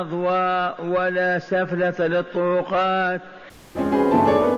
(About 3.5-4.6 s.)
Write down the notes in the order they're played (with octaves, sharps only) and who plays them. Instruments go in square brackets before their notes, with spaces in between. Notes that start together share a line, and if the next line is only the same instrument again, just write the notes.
[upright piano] F3 G#3 C4 C#4
C#4 D#4 F#4 G#4 B4 C5
G2 E3 A3 C4 A5
D4 G#4 A4 C#5 D5
B3 A#4 B4